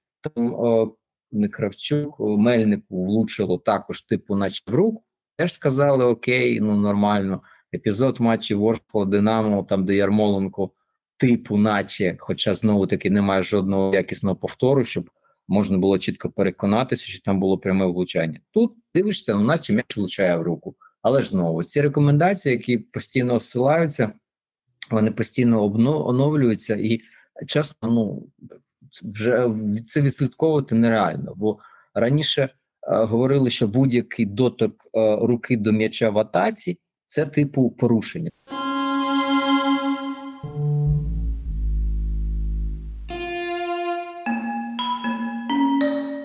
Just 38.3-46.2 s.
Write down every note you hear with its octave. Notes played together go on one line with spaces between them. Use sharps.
C#4 C6
D3
A1
G#1
F4
A#3
B5
A#3
C#4
D5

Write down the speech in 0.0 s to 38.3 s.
Там о, не Кравчук, Мельнику влучило також, типу, наче в руку. Теж сказали: Окей, ну нормально. Епізод матчі Ворскла Динамо, там де Ярмоленко, типу, наче, хоча знову таки немає жодного якісного повтору, щоб можна було чітко переконатися, що там було пряме влучання. Тут дивишся, ну, наче м'яч влучає в руку. Але ж знову ці рекомендації, які постійно осилаються, вони постійно оновлюються, і чесно, ну вже це відслідковувати нереально. Бо раніше е, говорили, що будь-який доторк е, руки до м'яча в атаці це типу порушення.